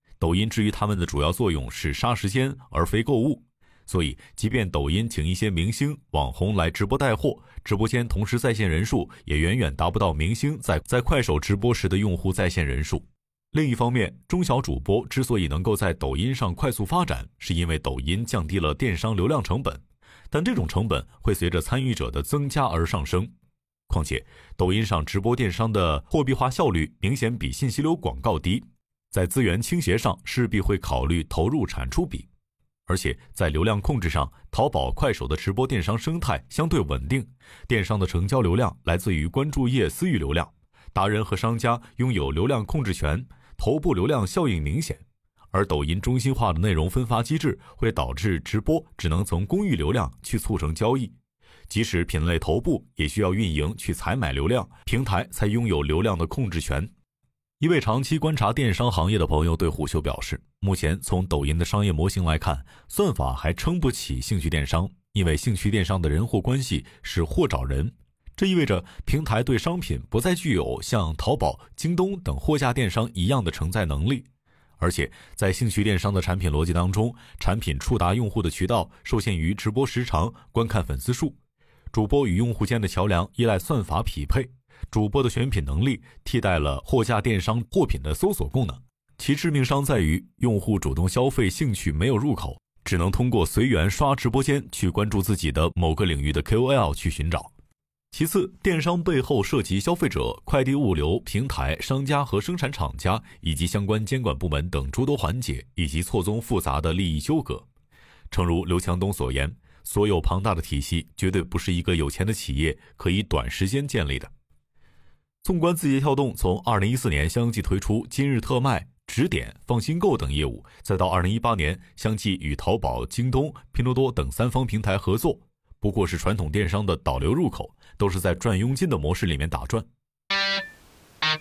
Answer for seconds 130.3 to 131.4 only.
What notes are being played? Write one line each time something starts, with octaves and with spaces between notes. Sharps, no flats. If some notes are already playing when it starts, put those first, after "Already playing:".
Already playing: G3
D#3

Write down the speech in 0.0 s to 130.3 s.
抖音至于他们的主要作用是杀时间而非购物，所以即便抖音请一些明星网红来直播带货，直播间同时在线人数也远远达不到明星在在快手直播时的用户在线人数。另一方面，中小主播之所以能够在抖音上快速发展，是因为抖音降低了电商流量成本，但这种成本会随着参与者的增加而上升。况且，抖音上直播电商的货币化效率明显比信息流广告低，在资源倾斜上势必会考虑投入产出比。而且在流量控制上，淘宝、快手的直播电商生态相对稳定，电商的成交流量来自于关注页私域流量，达人和商家拥有流量控制权，头部流量效应明显。而抖音中心化的内容分发机制会导致直播只能从公域流量去促成交易。即使品类头部，也需要运营去采买流量，平台才拥有流量的控制权。一位长期观察电商行业的朋友对虎嗅表示，目前从抖音的商业模型来看，算法还撑不起兴趣电商，因为兴趣电商的人货关系是货找人，这意味着平台对商品不再具有像淘宝、京东等货架电商一样的承载能力。而且，在兴趣电商的产品逻辑当中，产品触达用户的渠道受限于直播时长、观看粉丝数。主播与用户间的桥梁依赖算法匹配，主播的选品能力替代了货架电商货品的搜索功能。其致命伤在于，用户主动消费兴趣没有入口，只能通过随缘刷直播间去关注自己的某个领域的 KOL 去寻找。其次，电商背后涉及消费者、快递物流平台、商家和生产厂家以及相关监管部门等诸多环节，以及错综复杂的利益纠葛。诚如刘强东所言。所有庞大的体系绝对不是一个有钱的企业可以短时间建立的。纵观字节跳动从2014年相继推出今日特卖、直点、放心购等业务，再到2018年相继与淘宝、京东、拼多多等三方平台合作，不过是传统电商的导流入口，都是在赚佣金的模式里面打转。